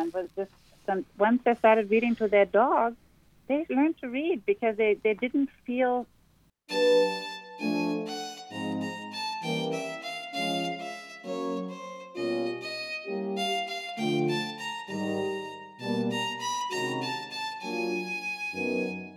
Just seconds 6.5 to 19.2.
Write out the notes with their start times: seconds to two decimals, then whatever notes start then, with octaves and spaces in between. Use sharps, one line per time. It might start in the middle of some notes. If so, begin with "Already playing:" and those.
6.69 F#3 A#3 D4 G4 B4 A5
7.59 F3 A3 D4 G#5
8.06 F#5
8.51 G#2 F3 G#3 C4 A#5
8.81 A#5
9.12 A5
9.42 E3 G3 A#3 C#4 G5
9.73 E5
10.02 F5
10.33 F3 G#3 C#4 F5
10.79 E5
11.24 F#3 A#3 C#4 C#5
11.69 C5
12.15 B2 G3 A#3 C#4 F4 D#5
12.61 D#5
13.06 G3 A#3 C#4 E4 G4
13.37 F5
13.68 F5
13.97 D3 F3 A3 G5
14.28 A5
14.59 A#5
14.88 G#2 D#3 G3 A#5
15.79 B2 G3 A#3 A5
16.11 A#5
16.40 B5
16.71 C3 D#3 G#3 C#4 F#4 A#5
17.01 A5
17.31 A5
17.62 F#3 A#3 D4 F4 G#5
18.53 F#2 D#3 F#3 B3